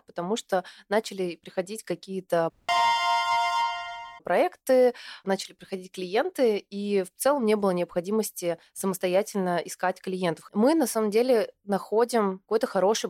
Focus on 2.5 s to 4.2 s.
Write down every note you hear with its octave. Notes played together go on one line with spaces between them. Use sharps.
F5 A#5 C6